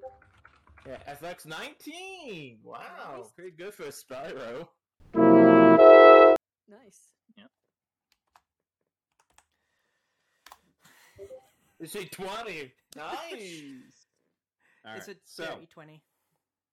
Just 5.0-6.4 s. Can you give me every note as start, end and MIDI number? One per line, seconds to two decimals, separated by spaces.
5.17 5.75 48
5.17 5.75 53
5.17 5.75 54
5.17 5.75 58
5.17 5.75 64
5.77 6.32 64
5.77 6.32 66
5.77 6.32 68
5.77 6.32 70
5.77 6.32 72
5.77 6.32 76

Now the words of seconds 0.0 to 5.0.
Yeah, athletics 19! Wow, Nice. pretty good for a Spyro.